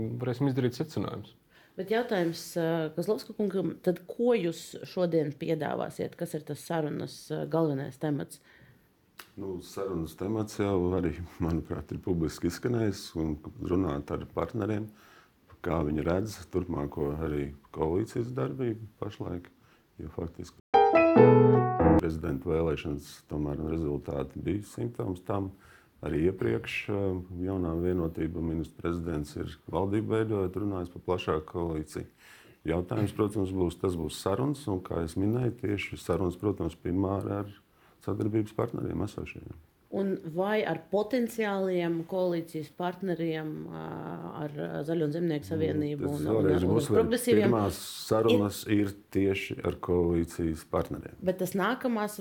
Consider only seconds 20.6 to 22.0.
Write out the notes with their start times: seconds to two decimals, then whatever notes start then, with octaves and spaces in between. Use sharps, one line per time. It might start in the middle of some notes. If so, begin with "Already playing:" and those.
20.74 G#4 A#4 G5
20.93 E4 E5 D#7
21.16 B2 G#3 B3 A4
21.55 F#4
21.80 G#1 E2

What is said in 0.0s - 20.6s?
varēsim izdarīt secinājumus. Bet jautājums Kazlovska kungam, tad ko jūs šodien piedāvāsiet? Kas ir tas sarunas galvenais temats? Nu, sarunas temats jau arī, manuprāt, ir publiski izskanējis un runāt ar partneriem, kā viņi redz turpmāko arī koalīcijas darbību pašlaik. Jo faktiski